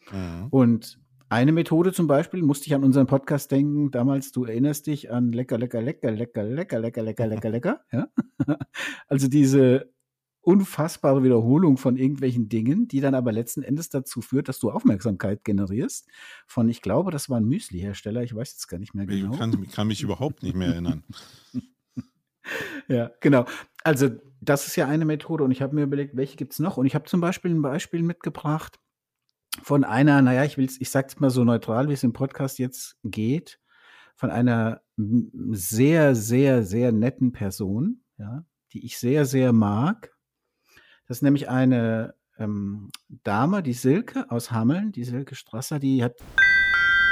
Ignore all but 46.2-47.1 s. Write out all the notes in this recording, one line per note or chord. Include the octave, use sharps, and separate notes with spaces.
G6 B6
F6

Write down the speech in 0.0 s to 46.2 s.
Mhm. Und eine Methode zum Beispiel, musste ich an unseren Podcast denken, damals, du erinnerst dich an lecker, lecker, lecker, lecker, lecker, lecker, lecker, lecker, lecker, ja? Also diese unfassbare Wiederholung von irgendwelchen Dingen, die dann aber letzten Endes dazu führt, dass du Aufmerksamkeit generierst. Von, ich glaube, das war ein Müsli-Hersteller, ich weiß jetzt gar nicht mehr genau. Ich kann, kann mich überhaupt nicht mehr erinnern. ja, genau. Also das ist ja eine Methode und ich habe mir überlegt, welche gibt's noch? Und ich habe zum Beispiel ein Beispiel mitgebracht von einer, naja, ich will's, ich sag's mal so neutral, wie es im Podcast jetzt geht, von einer sehr, sehr, sehr netten Person, ja, die ich sehr, sehr mag das ist nämlich eine ähm, Dame, die Silke aus Hameln, die Silke Strasser, die hat